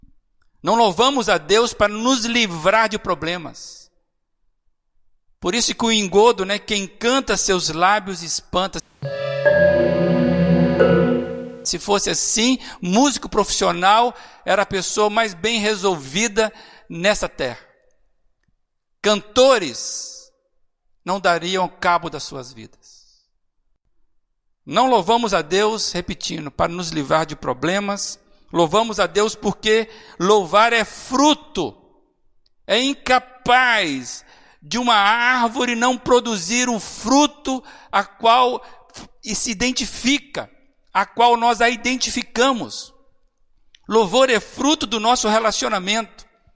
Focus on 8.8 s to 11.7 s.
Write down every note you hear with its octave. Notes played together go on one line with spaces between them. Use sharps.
C#3 C#5 D5 E5 A6
E2 F3 B3 D5
A#4 C5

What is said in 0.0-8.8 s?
Não louvamos a Deus para nos livrar de problemas. Por isso que o engodo, né, quem canta seus lábios espanta.